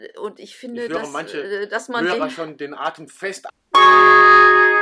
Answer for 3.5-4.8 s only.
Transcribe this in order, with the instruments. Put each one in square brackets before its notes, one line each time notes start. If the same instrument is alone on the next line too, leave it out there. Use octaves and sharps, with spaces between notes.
[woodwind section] D#4 F#4 G#4 [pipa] C#6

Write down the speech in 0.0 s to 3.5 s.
und ich finde, ich dass, manche äh, dass man Hörer den, schon den Atem fest